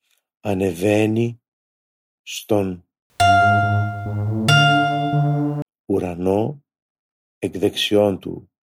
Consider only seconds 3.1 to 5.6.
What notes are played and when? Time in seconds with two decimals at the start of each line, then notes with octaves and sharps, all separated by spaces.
3.20 G2 F5
3.42 G#2
3.63 G#2
4.06 G#2
4.27 A2
4.48 D3 F5
5.13 D3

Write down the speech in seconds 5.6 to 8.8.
ουρανό εκ δεξιών του